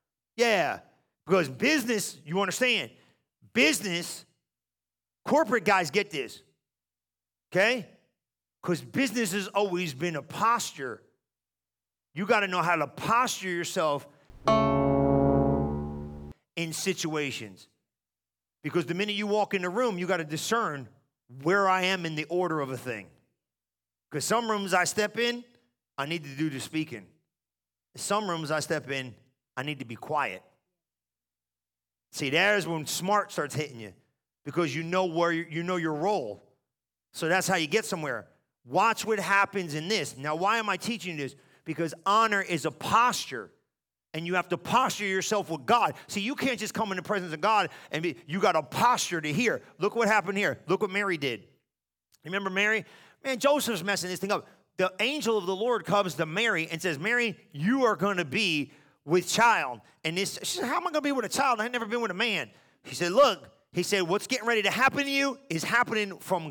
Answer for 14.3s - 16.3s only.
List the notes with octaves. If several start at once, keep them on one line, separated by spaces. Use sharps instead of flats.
D2 C#3 A3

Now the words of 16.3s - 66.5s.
in situations. Because the minute you walk in the room, you got to discern where I am in the order of a thing. Because some rooms I step in, I need to do the speaking. Some rooms I step in, I need to be quiet. See, there's when smart starts hitting you because you know where you know your role. So that's how you get somewhere. Watch what happens in this. Now, why am I teaching this? Because honor is a posture, and you have to posture yourself with God. See, you can't just come in the presence of God and be, you got a posture to hear. Look what happened here. Look what Mary did. Remember Mary? Man, Joseph's messing this thing up. The angel of the Lord comes to Mary and says, Mary, you are going to be with child. And this, she said, How am I going to be with a child? I've never been with a man. He said, Look, he said, What's getting ready to happen to you is happening from